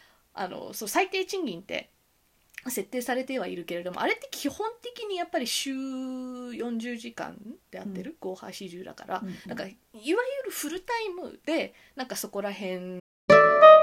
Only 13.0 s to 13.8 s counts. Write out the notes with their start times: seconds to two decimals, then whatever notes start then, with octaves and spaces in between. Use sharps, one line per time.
13.30 D5 E5
13.62 D#5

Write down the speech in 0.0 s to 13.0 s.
あのそう最低賃金って 設定されてはいるけれどもあれって基本的にやっぱり週40時間 であってる、合破40だから、うんなんかいわゆるフルタイムでなんかそこら辺